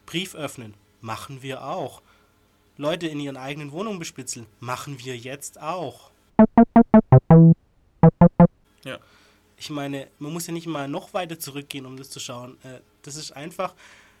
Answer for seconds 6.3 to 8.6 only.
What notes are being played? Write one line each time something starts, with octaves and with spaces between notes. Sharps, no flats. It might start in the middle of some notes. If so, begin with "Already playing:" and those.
A3
A#3
A#3
A3
C3
E3
E3
F3
F3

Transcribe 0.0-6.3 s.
Brief öffnen, machen wir auch. Leute in ihren eigenen Wohnungen bespitzeln, machen wir jetzt auch.